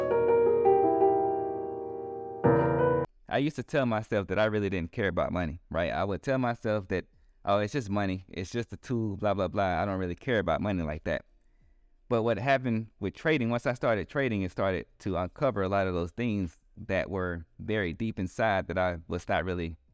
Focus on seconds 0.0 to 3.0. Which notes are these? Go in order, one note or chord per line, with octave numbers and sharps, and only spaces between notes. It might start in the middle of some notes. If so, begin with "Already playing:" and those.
Already playing: E2 B2 C#5 D#5
A#4
A#4
G#4
G4
E4
G4
E2 C#3 E3 A#4
A#4
B4